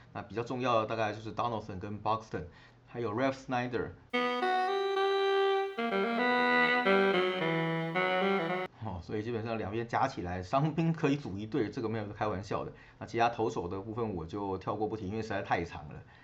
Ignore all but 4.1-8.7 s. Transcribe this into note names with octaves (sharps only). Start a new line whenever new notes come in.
B3
F#4
G4
G4
A#3
G3
A#3
B3
G3
F#3
E3
F#3
G3
E3
F#3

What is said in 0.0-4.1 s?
那比较重要的大概就是 Donaldson 跟 Boxton，还有 Ralph Snyder